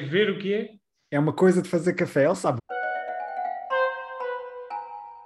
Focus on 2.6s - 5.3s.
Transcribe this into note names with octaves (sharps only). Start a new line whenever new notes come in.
B4 C#5 F#5
C#5 D#5
D5 E5
E5 F#5
G#5
G5
F#5
F5 G5
C5 A#5 C6
B4 A5 B5
G#5 A#5